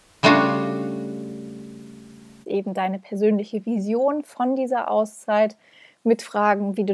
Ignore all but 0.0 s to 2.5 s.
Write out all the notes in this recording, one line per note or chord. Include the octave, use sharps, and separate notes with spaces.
C#3 G3 A3 D4 F4 F#4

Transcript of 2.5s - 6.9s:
eben deine persönliche Vision von dieser Auszeit mit Fragen, wie du